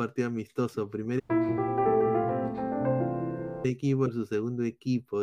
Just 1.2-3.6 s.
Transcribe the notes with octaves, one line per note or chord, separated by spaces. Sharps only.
A#2 E4
A#2
G4
C4
G4
A3 A4
A#2 G4
F4
A#2
C4
A3
A3 C4
D4
C3 C5
E3 F4
E3
E3